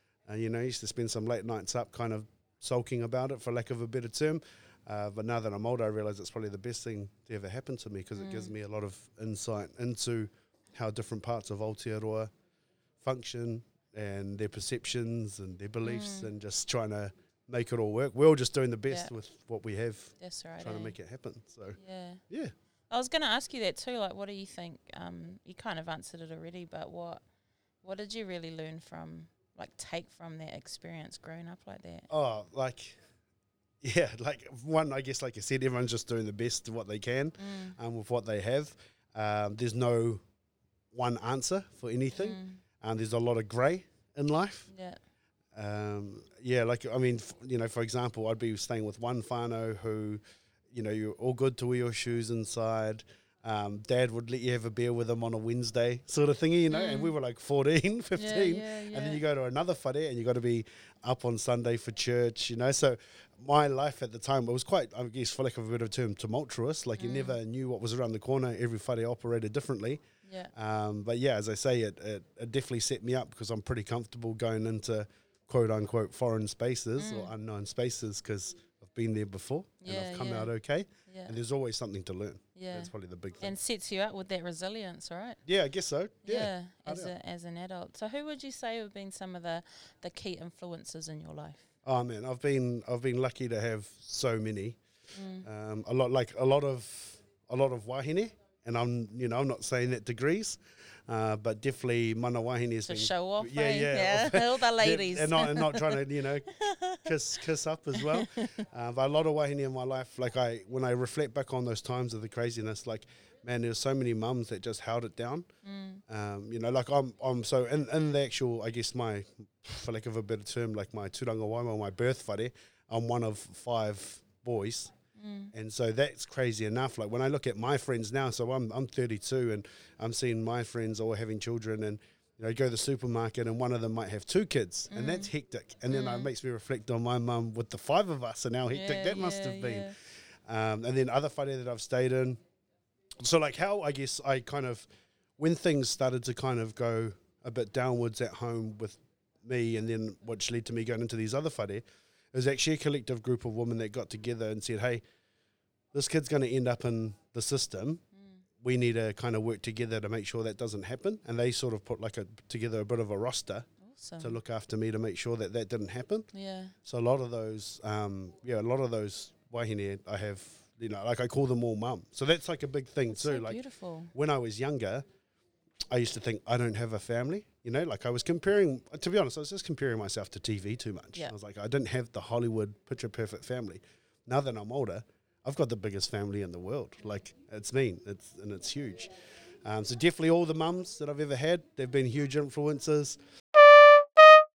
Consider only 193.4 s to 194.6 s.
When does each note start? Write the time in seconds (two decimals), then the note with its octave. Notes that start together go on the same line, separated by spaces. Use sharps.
193.56 D5
194.17 D#5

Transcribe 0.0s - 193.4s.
Uh, you know, I used to spend some late nights up kind of sulking about it, for lack of a better term. Uh, but now that I'm older, I realize it's probably the best thing to ever happen to me because it gives me a lot of insight into how different parts of Aotearoa function and their perceptions and their beliefs and just trying to make it all work. We're all just doing the best Yeah. with what we have, That's right. trying eh? to make it happen. So, Yeah. yeah. I was going to ask you that too. Like, what do you think? Um, you kind of answered it already, but what what did you really learn from, like, take from that experience growing up like that? Oh, like, yeah, like one, I guess, like you said, everyone's just doing the best of what they can Mm. um, with what they have. Um, there's no one answer for anything. Mm. Um, there's a lot of grey in life. Yeah. Um, yeah, like I mean, f- you know, for example, I'd be staying with one whānau who, you know, you're all good to wear your shoes inside. Um, Dad would let you have a beer with him on a Wednesday, sort of thingy, you know. And we were like 14, 15, Mm. yeah, and then you go to another whare and you got to be up on Sunday for church, you know. So my life at the time it was quite, I guess, for lack of a better term, tumultuous. Like you Mm. never knew what was around the corner. Every whare operated differently. Yeah. Um, but yeah, as I say, it, it, it definitely set me up because I'm pretty comfortable going into quote unquote foreign spaces or unknown spaces because I've been there before and Mm. I've come yeah. out okay. Yeah. And there's always something to learn. Yeah. That's probably the big thing. And sets you up with that resilience, right? yeah, I guess so. Yeah. As a, as an adult. So, who would you say have been some of the the key influences in your life? Oh man, I've been I've been lucky to have so many. Mm. Um, a lot like a lot of a lot of wahine, and I'm you know I'm not saying that degrees, uh, but definitely mana wahine has To been show off, Yeah, eh? yeah. all the ladies. and not and not trying to you know kiss kiss up as well. Uh, but a lot of wahine in my life, like I when I reflect back on those times of the craziness, like man, there's so many mums that just held it down. Mm. Um, you know, like I'm I'm so in, in the actual, I guess my for lack of a better term, like my turanga waima, my birth whare, I'm one of five boys. Mm. And so that's crazy enough. Like when I look at my friends now, so I'm I'm 32 and I'm seeing my friends all having children and you know, you go to the supermarket and one of them might have two kids and that's mm. hectic. And then it mm. makes me reflect on my mum with the five of us and how hectic Yeah, that must yeah, have been. yeah. Um, and then other funny that I've stayed in. So like how I guess I kind of when things started to kind of go a bit downwards at home with me, and then which led to me going into these other whare, it was actually a collective group of women that got together and said, hey, this kid's going to end up in the system. We need to kind of work together to make sure that doesn't happen. And they sort of put like a together a bit of a roster Awesome. to look after me to make sure that that didn't happen. yeah. So a lot of those, um, yeah, a lot of those wahine I have, you know, like I call them all mum. So that's like a big thing So too. like beautiful. when I was younger, I used to think I don't have a family. You know, like I was comparing. To be honest, I was just comparing myself to TV too much. Yeah. I was like, I didn't have the Hollywood picture perfect family. Now that I'm older, I've got the biggest family in the world. Like it's me. It's and it's huge. Um, so definitely all the mums that I've ever had, they've been huge influences.